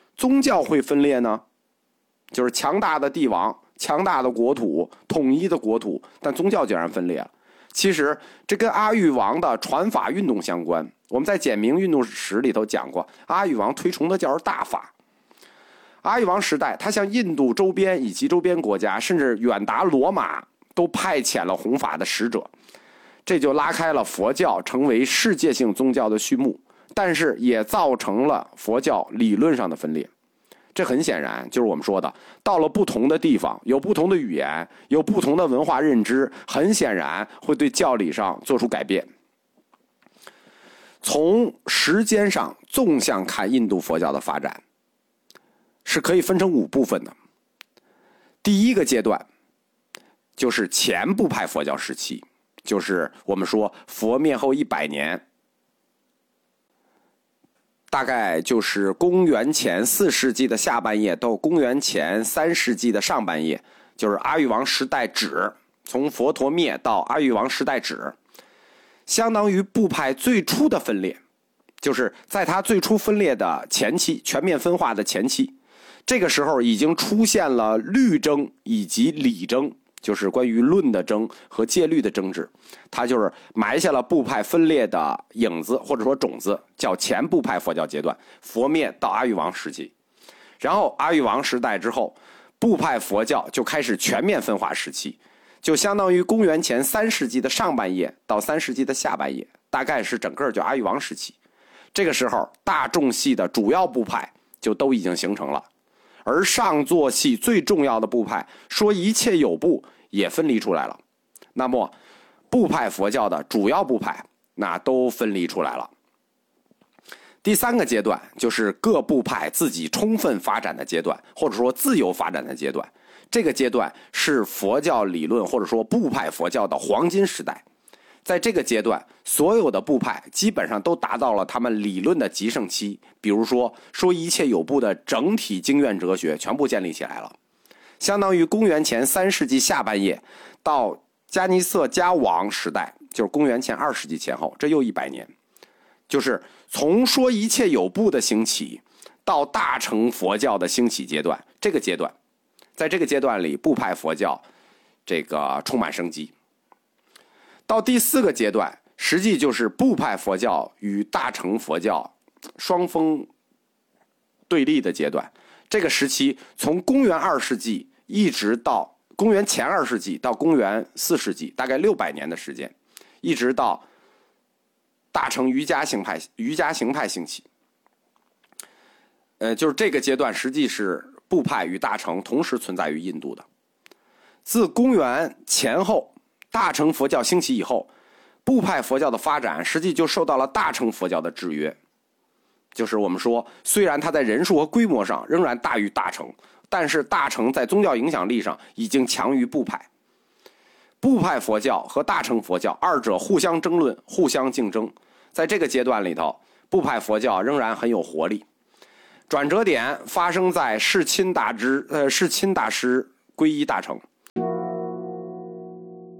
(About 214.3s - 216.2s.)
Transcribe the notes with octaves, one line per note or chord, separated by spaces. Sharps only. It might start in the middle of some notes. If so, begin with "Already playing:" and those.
F3 A#3 E4 F#4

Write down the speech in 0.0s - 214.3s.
宗教会分裂呢？就是强大的帝王、强大的国土、统一的国土，但宗教竟然分裂了。其实这跟阿育王的传法运动相关。我们在简明运动史里头讲过，阿育王推崇的叫大法。阿育王时代，他向印度周边以及周边国家，甚至远达罗马，都派遣了弘法的使者。这就拉开了佛教成为世界性宗教的序幕，但是也造成了佛教理论上的分裂。这很显然就是我们说的，到了不同的地方，有不同的语言，有不同的文化认知，很显然会对教理上做出改变。从时间上纵向看，印度佛教的发展是可以分成五部分的。第一个阶段就是前部派佛教时期，就是我们说佛灭后一百年。大概就是公元前四世纪的下半叶到公元前三世纪的上半叶，就是阿育王时代止，从佛陀灭到阿育王时代止，相当于部派最初的分裂，就是在他最初分裂的前期，全面分化的前期，这个时候已经出现了律争以及理争。就是关于论的争和戒律的争执，它就是埋下了部派分裂的影子或者说种子，叫前部派佛教阶段，佛灭到阿育王时期，然后阿育王时代之后，部派佛教就开始全面分化时期，就相当于公元前三世纪的上半叶到三世纪的下半叶，大概是整个就阿育王时期，这个时候大众系的主要部派就都已经形成了。而上座系最重要的部派说一切有部也分离出来了，那么部派佛教的主要部派那都分离出来了。第三个阶段就是各部派自己充分发展的阶段，或者说自由发展的阶段。这个阶段是佛教理论或者说部派佛教的黄金时代。在这个阶段，所有的部派基本上都达到了他们理论的极盛期。比如说，说一切有部的整体经院哲学全部建立起来了，相当于公元前三世纪下半叶到迦尼色迦王时代，就是公元前二世纪前后，这又一百年，就是从说一切有部的兴起到大乘佛教的兴起阶段。这个阶段，在这个阶段里，部派佛教这个充满生机。到第四个阶段，实际就是部派佛教与大乘佛教双峰对立的阶段。这个时期从公元二世纪一直到公元前二世纪到公元四世纪，大概六百年的时间，一直到大乘瑜伽行派瑜伽行派兴起。呃，就是这个阶段，实际是部派与大乘同时存在于印度的。自公元前后。大乘佛教兴起以后，部派佛教的发展实际就受到了大乘佛教的制约。就是我们说，虽然它在人数和规模上仍然大于大乘，但是大乘在宗教影响力上已经强于部派。部派佛教和大乘佛教二者互相争论、互相竞争。在这个阶段里头，部派佛教仍然很有活力。转折点发生在世亲大师呃世亲大师皈依大乘，